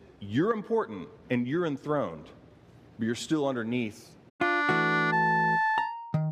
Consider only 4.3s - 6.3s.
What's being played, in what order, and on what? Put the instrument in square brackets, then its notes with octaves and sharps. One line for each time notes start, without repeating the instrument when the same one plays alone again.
[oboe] D4 [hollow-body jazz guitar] F4
[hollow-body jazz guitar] E3 A3 F#4
[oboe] A5
[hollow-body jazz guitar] A#5
D#3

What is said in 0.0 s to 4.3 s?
you're important and you're enthroned, but you're still underneath